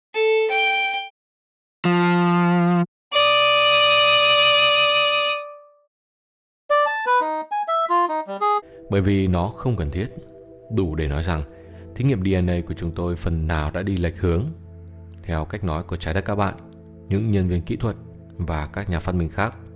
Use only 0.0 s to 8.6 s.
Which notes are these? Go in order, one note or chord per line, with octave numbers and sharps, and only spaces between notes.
A4
G5
F3
D5 D#6
D5
A5
B4
D#4
G#5
E5
F4
D#4
G3
G#4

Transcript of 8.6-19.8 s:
bởi vì nó không cần thiết. Đủ để nói rằng thí nghiệm DNA của chúng tôi phần nào đã đi lệch hướng. Theo cách nói của trái đất các bạn, những nhân viên kỹ thuật và các nhà phát minh khác